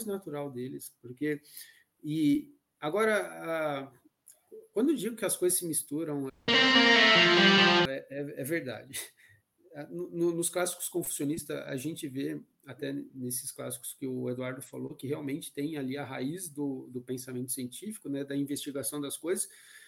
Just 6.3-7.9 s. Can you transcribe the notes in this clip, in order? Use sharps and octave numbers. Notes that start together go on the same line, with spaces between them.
A#3
C4
A#3
A3
F3
G3
F3